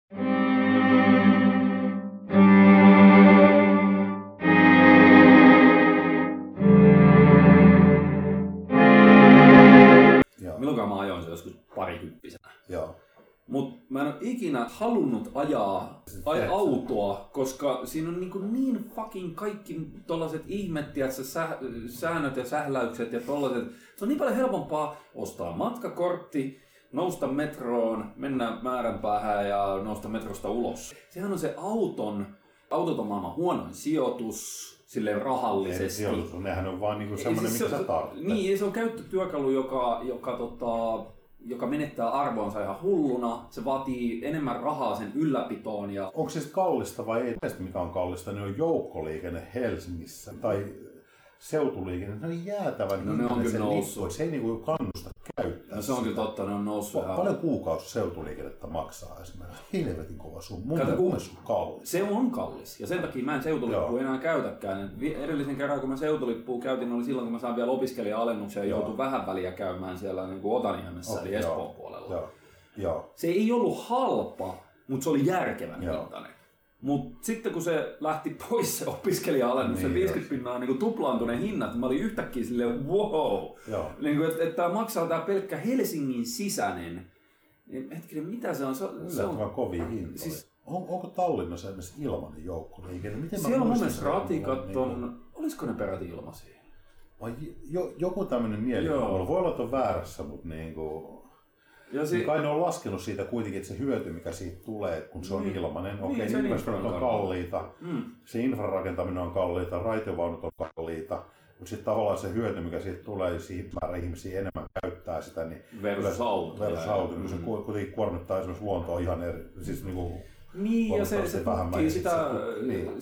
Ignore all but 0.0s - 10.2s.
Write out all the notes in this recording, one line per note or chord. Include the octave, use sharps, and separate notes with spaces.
G#2 G3 C4
G#2 G3 D4
G2 F3 C4 D#4 G#4
F2 D3 G3
D3 G#3 C4 F4 G#4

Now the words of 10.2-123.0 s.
Joo. milloin mä ajoin se joskus parikymppisenä. Joo. Mutta mä en ole ikinä halunnut ajaa aj- autoa, koska siinä on niin, niin fucking kaikki tollaset ihmet, tiedätkö, sä, säännöt ja sähläykset ja tollaset. Se on niin paljon helpompaa ostaa matkakortti, nousta metroon, mennä määränpäähän ja nousta metrosta ulos. Sehän on se auton, autot on maailman huonoin sijoitus, silleen Ei rahallisesti. sijoitus on, nehän on vaan niinku Ei, semmoinen, siis mikä se- sä tarvitset. Niin, se on käyttötyökalu, joka, joka, tota, joka menettää arvoonsa ihan hulluna. Se vaatii enemmän rahaa sen ylläpitoon ja Onko se sitten kallista vai ei? Mielestäni mikä on kallista, niin on joukkoliikenne Helsingissä tai seutuliikenne. Ne on jäätävän No ne on kyllä se noussut. se ei niinku kannusta käyttää no se on sitä. totta, ne on noussut Pa- ihan... Paljon kuukausi seutuliikennettä maksaa esimerkiksi? Helvetin kova summa. Mun Kato, kun- on kallis. Se on kallis ja sen takia mä en seutulippua enää käytäkään. Edellisen kerran kun mä seutulippua käytin oli silloin kun mä sain vielä opiskelija-alennuksen ja Joo. joutui vähän väliä käymään siellä niin kuin Otaniemessä eli Okei, Espoon joo. puolella. Joo. Joo. Se ei ollut halpa, mutta se oli järkevän hintainen. Mutta sitten kun se lähti pois se opiskelija-alennus, Niin, se 50 pinnaa niin tuplaantuneen hinnat, mä olin yhtäkkiä silleen wow. Joo. Niin kuin, että, että tämä maksaa tämä pelkkä Helsingin sisäinen. Niin hetkinen, mitä se on? Se, on- se on kovia hintoja. Siis On, onko Tallinnassa esimerkiksi ilmainen joukkoliikenne? Miten mä Siellä on mun mielestä ratikat niin kuin- on, olisiko ne peräti ilmaisia? Vai jo, joku tämmöinen mielikuva. Voi olla, että on väärässä, mutta niin kuin, Ja si- kai ne on laskenut siitä kuitenkin, että se hyöty, mikä siitä tulee, kun se on ilmainen, Niin, okei, sen okay, investoinnit on infran kannalta. kalliita, mm. se infrarakentaminen on kalliita, raitiovaunut on kalliita, mutta sitten tavallaan se hyöty, mikä siitä tulee, jos siihen määrä ihmisiä enemmän käyttää sitä, niin Versus auto. versus auto, niin se Mm. ku- kuitenkin kuormittaa esimerkiksi luontoa ihan eri, siis niin kuin, Niin, ja se, se tutkii sitä, se- niin.